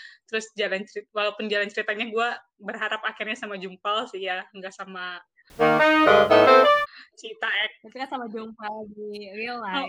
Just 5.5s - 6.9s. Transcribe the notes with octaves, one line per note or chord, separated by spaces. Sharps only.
D#3 A#3
D#4
G2 D3 G#3 D#5 F5
A2 B3 D#4 E5
B3 C4 E4 A4 C5
D5